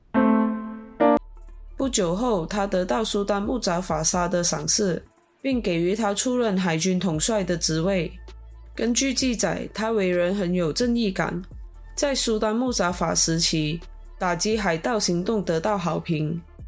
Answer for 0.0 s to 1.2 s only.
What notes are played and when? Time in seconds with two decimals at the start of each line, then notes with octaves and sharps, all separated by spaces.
0.14 A3 C4
1.00 A#3 D4